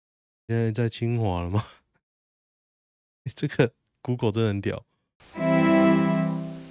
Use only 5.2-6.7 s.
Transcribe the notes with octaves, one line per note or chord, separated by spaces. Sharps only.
E3 G3 C4 E4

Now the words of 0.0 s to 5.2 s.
现在在清华了吗？这个 Google 真很屌，